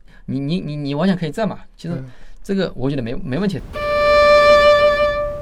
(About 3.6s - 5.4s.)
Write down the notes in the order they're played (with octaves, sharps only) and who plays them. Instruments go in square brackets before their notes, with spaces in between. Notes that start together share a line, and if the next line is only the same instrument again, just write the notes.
[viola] D5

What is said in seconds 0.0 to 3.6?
你你你你完全可以这样嘛。其实嗯这个我觉得没没问题的。